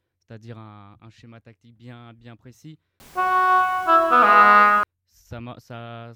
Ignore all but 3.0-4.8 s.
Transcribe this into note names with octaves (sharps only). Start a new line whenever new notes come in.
F#4
E4
B3
G#3